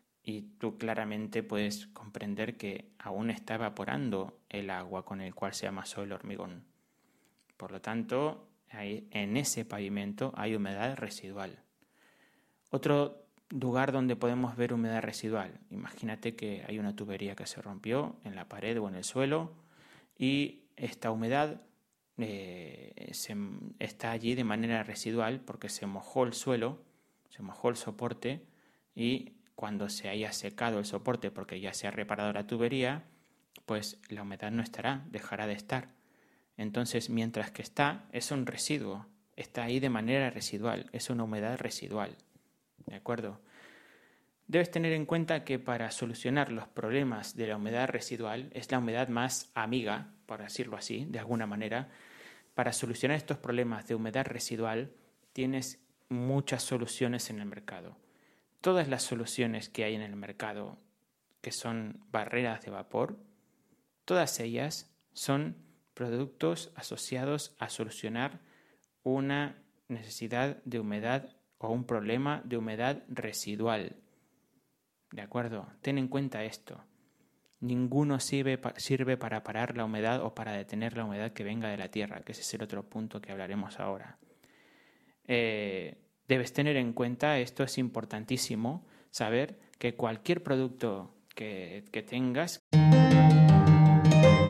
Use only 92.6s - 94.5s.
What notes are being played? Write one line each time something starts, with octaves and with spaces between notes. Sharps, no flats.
D#3
C4
D#3
D#3
G2
D#3
G2
D#3
D#5
G2 C5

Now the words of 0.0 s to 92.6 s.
y tú claramente puedes comprender que aún está evaporando el agua con el cual se amasó el hormigón. Por lo tanto, en ese pavimento hay humedad residual. Otro lugar donde podemos ver humedad residual. Imagínate que hay una tubería que se rompió en la pared o en el suelo y esta humedad eh, está allí de manera residual porque se mojó el suelo, se mojó el soporte y cuando se haya secado el soporte porque ya se ha reparado la tubería, pues la humedad no estará, dejará de estar. Entonces, mientras que está, es un residuo, está ahí de manera residual, es una humedad residual. ¿De acuerdo? Debes tener en cuenta que para solucionar los problemas de la humedad residual es la humedad más amiga, por decirlo así, de alguna manera. Para solucionar estos problemas de humedad residual tienes muchas soluciones en el mercado. Todas las soluciones que hay en el mercado, que son barreras de vapor, todas ellas son productos asociados a solucionar una necesidad de humedad o un problema de humedad residual. ¿De acuerdo? Ten en cuenta esto. Ninguno sirve, sirve, para parar la humedad o para detener la humedad que venga de la tierra, que ese es el otro punto que hablaremos ahora. Eh, debes tener en cuenta, esto es importantísimo, saber que cualquier producto que, que, tengas,